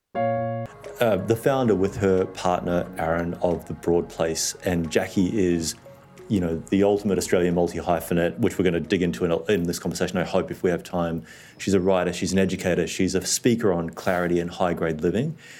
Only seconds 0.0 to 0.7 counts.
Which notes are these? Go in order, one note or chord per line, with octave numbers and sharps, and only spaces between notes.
A#2 C#5 F5
A#2